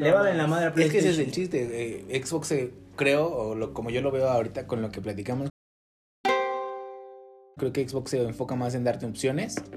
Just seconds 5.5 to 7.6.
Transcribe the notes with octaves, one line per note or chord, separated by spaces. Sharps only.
G4 C5